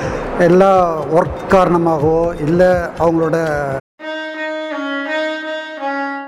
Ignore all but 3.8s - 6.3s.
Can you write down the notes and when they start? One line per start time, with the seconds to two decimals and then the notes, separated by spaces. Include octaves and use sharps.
4.01 D#4
4.36 D#4
4.72 C#4
5.07 D#4
5.44 D#4
5.79 C#4